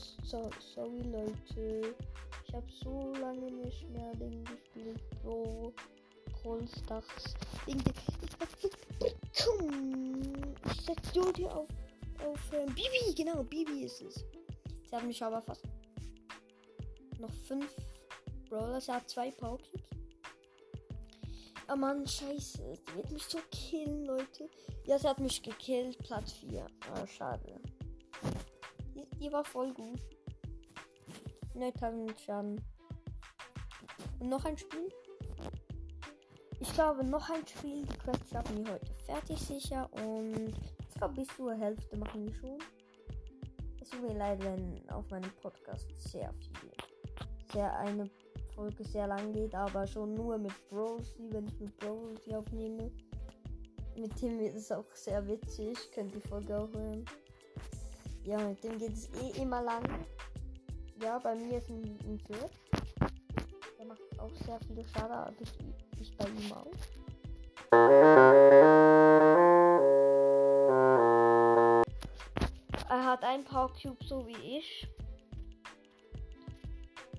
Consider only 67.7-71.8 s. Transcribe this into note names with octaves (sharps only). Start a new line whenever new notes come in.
A#2
C#3
D#3
C3
C#3
C#3
D#3
D#3
F3
C#3
C3
A#2
A#2